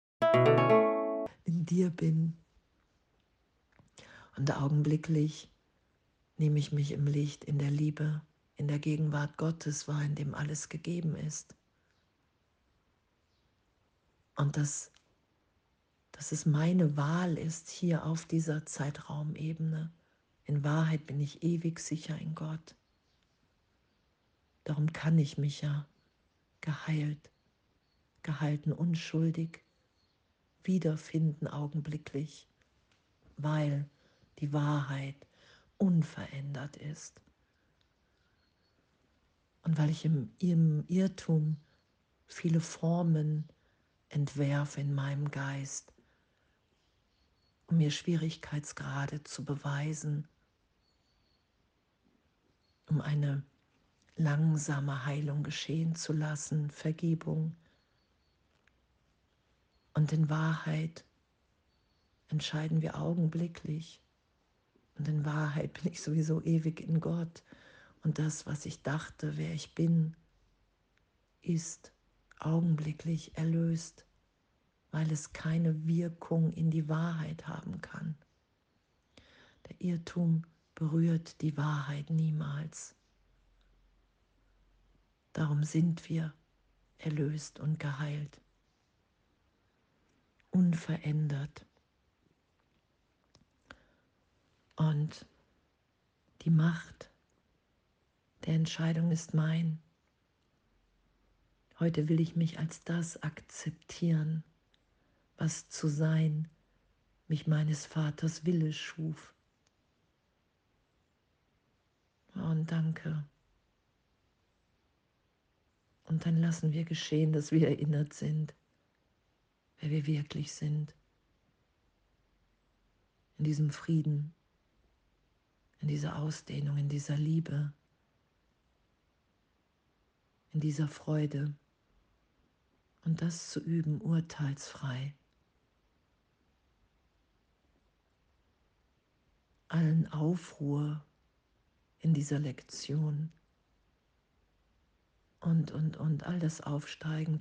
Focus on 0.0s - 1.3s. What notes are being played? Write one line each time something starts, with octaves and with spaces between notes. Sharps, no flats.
E4
B2
D3
C#4
A3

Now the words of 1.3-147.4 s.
in dir bin. Und augenblicklich nehme ich mich im Licht, in der Liebe, in der Gegenwart Gottes wahr, in dem alles gegeben ist. Und dass, dass es meine Wahl ist hier auf dieser Zeitraumebene. In Wahrheit bin ich ewig sicher in Gott. Darum kann ich mich ja geheilt, gehalten, unschuldig wiederfinden augenblicklich, weil die Wahrheit unverändert ist. Und weil ich im, im Irrtum viele Formen entwerfe in meinem Geist, um mir Schwierigkeitsgrade zu beweisen, um eine langsame Heilung geschehen zu lassen, Vergebung. Und in Wahrheit entscheiden wir augenblicklich, und in Wahrheit bin ich sowieso ewig in Gott. Und das, was ich dachte, wer ich bin, ist augenblicklich erlöst, weil es keine Wirkung in die Wahrheit haben kann. Der Irrtum berührt die Wahrheit niemals. Darum sind wir erlöst und geheilt, unverändert. Und die Macht der Entscheidung ist mein. Heute will ich mich als das akzeptieren, was zu sein mich meines Vaters Wille schuf. Und danke. Und dann lassen wir geschehen, dass wir erinnert sind, wer wir wirklich sind. In diesem Frieden, in dieser Ausdehnung, in dieser Liebe, in dieser Freude. Und das zu üben, urteilsfrei. Allen Aufruhr in dieser Lektion und, und, und all das aufsteigen